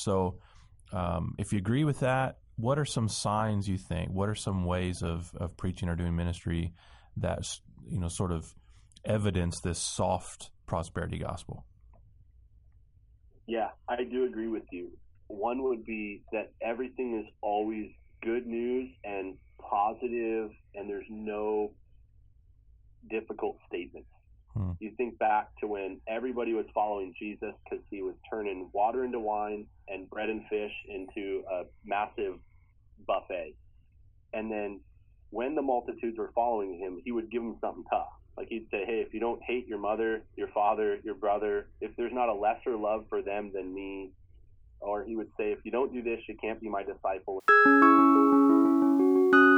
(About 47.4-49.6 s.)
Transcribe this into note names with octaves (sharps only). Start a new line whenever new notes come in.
G#4 E6 G#6
C#4
E4 C#6 E6
C#4
G#4
C#4
E4
C#4
C#4
F#4
F#4
C#4 D#6 F#6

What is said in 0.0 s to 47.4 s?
So, um, if you agree with that, what are some signs you think? What are some ways of, of preaching or doing ministry that you know sort of evidence this soft prosperity gospel. Yeah, I do agree with you. One would be that everything is always good news and positive, and there's no difficult statements. Hmm. You think back to when everybody was following Jesus because he was turning water into wine and bread and fish into a massive buffet. And then when the multitudes were following him, he would give them something tough. Like he'd say, Hey, if you don't hate your mother, your father, your brother, if there's not a lesser love for them than me, or he would say, If you don't do this, you can't be my disciple.